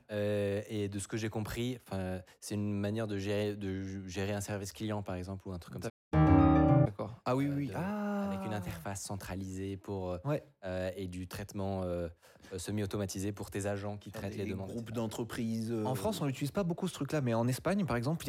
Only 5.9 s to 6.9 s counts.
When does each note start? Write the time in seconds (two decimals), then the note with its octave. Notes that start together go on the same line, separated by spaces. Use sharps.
6.13 D#2
6.27 F#2
6.38 D#6
6.55 D5
6.68 C3